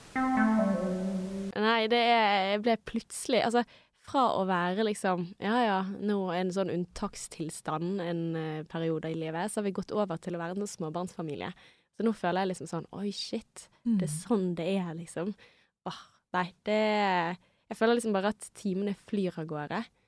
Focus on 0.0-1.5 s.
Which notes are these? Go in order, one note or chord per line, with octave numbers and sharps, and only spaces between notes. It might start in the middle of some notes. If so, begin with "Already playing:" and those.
C4
A3
G3
F3
F#3
G3
F#3
G3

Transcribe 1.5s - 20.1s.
Nei, det er Jeg ble plutselig Altså, fra å være liksom Ja, ja, nå en sånn unntakstilstand en uh, periode i livet, så har vi gått over til å være en småbarnsfamilie. Så nå føler jeg liksom sånn Oi, shit. Det er sånn det er, liksom. Åh, nei, det Jeg føler liksom bare at timene flyr av gårde.